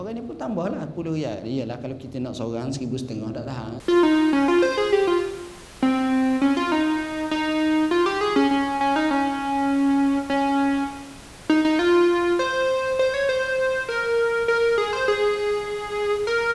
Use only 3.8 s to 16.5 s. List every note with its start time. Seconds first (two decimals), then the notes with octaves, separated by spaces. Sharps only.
3.88 F4
4.03 D#4
4.33 C#4
4.48 F4
4.62 C5
4.77 G#4
4.92 G4
5.07 F4
5.83 C4
6.42 C#4
6.57 F4
6.72 D#4
7.31 D#4
7.91 F4
8.06 G4
8.21 G#4
8.36 C#4
8.51 C#4
8.81 C#4
8.96 D#4
9.11 C#4
10.30 C#4
11.50 D#4
11.65 D#4
11.79 F4
12.39 C5
12.99 C5
13.14 C#5
13.29 C5
13.89 A#4
14.48 A#4
14.78 G#4
14.93 C5
15.08 G#4
16.27 A#4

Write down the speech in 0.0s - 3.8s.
Orang ni pun tambahlah 10 riyal iyalah kalau kita nak seorang 1000 setengah tak tahan